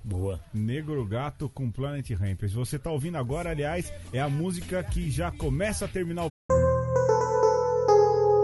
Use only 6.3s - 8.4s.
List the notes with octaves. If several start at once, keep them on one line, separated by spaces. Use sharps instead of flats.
E2 B2 C5
B4
A4
B4
A4
G#4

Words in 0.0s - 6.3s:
Boa. Negro Gato com Planet Ramp. Se você tá ouvindo agora, aliás, é a música que já começa a terminar o